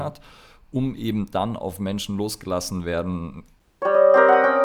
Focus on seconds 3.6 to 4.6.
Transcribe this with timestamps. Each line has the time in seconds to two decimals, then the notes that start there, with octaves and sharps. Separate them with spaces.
3.82 G3 C#5
3.94 D#5
4.14 C4 G4 A#4
4.28 F#5 D#6
4.44 C#4 G5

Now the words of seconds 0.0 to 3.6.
hat, um eben dann auf Menschen losgelassen werden